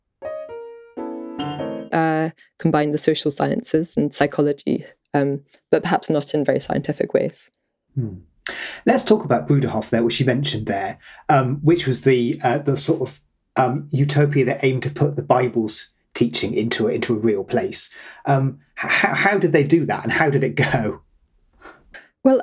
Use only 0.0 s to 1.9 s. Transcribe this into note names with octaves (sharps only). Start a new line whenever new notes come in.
C#5 D#5
A#4
B3 C#4 E4 A4
F#1 D3 F7 G7
E3 A3 C4 A#4 C#5 D#5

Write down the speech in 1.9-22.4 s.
uh, combine the social sciences and psychology, um, but perhaps not in very scientific ways. Hmm. Let's talk about Bruderhof there, which you mentioned there, um, which was the uh, the sort of um, utopia that aimed to put the Bible's teaching into a, into a real place. Um, how, how did they do that, and how did it go? Well,